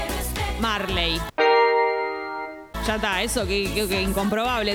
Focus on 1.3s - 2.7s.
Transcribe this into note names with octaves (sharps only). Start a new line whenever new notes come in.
D#4 G4 A#4 A#5 C7